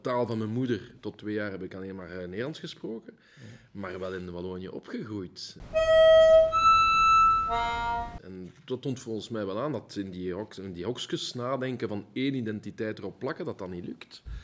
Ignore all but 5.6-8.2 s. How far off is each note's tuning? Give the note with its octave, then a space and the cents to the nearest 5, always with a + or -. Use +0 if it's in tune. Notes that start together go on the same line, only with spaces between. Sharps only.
E5 -45
E6 +5
A#3 +10